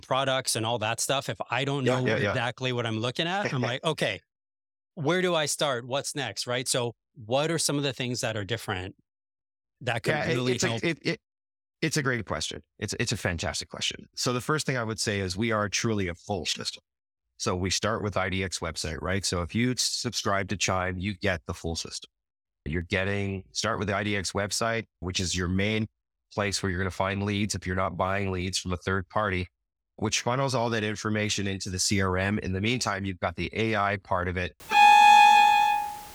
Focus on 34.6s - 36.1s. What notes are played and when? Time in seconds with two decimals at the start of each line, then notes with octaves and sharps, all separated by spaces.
34.71 G#5 A5